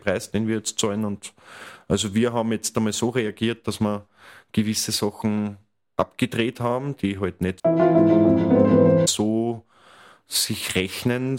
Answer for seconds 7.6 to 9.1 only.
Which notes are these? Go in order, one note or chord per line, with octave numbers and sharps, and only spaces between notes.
E3 E4
E3 F4
G#2 E4
G#2
F2
F2
B3
G#2 C4
C5
E3 B4
E3 C5